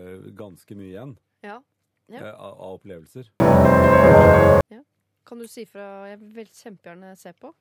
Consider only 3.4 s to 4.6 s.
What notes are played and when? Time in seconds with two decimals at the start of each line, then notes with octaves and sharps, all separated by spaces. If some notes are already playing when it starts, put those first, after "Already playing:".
Already playing: F1 E2 C3 E3 G3 C#5
3.65 C5
3.84 C5
3.93 C#5
4.03 F#1 E2 B2 G#3 C5
4.21 C5
4.33 C#5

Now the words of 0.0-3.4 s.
ganske mye igjen Ja. Ja. av, av opplevelser.